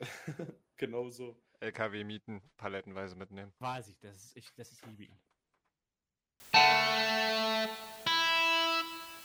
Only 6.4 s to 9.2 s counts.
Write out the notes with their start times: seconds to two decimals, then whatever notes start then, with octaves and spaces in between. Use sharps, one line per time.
6.54 A3 F#5 A5
8.07 E4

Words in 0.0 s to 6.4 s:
genau so. LKW mieten, palettenweise mitnehmen. Weiß ich, das ist, ich, das ist liebe ihn.